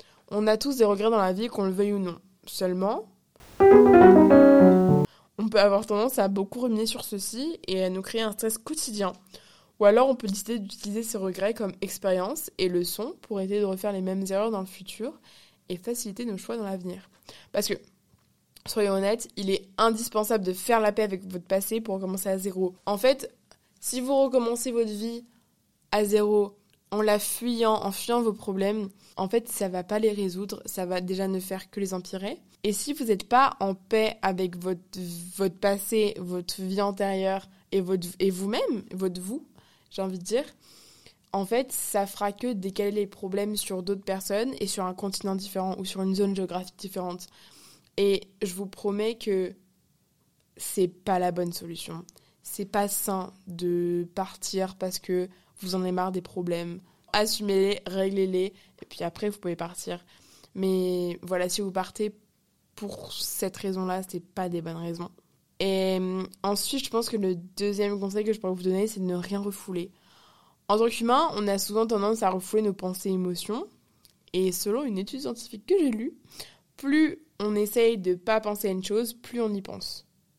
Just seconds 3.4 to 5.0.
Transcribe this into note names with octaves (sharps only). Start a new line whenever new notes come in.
G4
B3 G#4
G4
F4
G3 F#4
D#4
C#4 D#4
F#3
D3